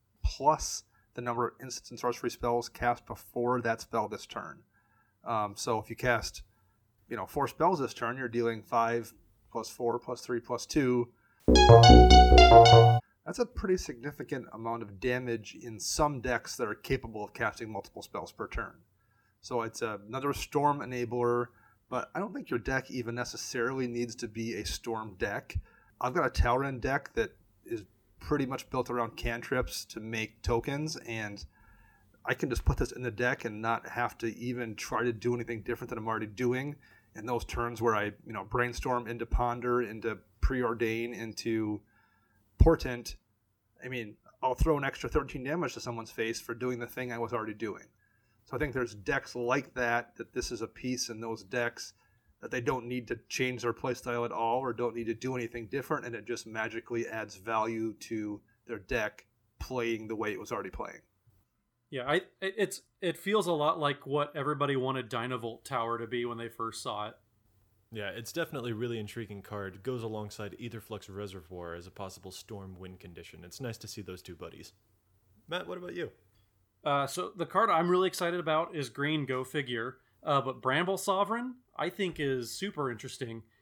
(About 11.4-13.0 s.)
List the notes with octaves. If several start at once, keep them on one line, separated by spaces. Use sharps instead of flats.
B1
G#5
A#2
F#5
B1
B1 F#5
B1
F5
A#2
F#5
A#2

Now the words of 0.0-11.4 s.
plus the number of instant and sorcery spells cast before that spell this turn. Um, so if you cast, you know, four spells this turn, you're dealing five plus four plus three plus two.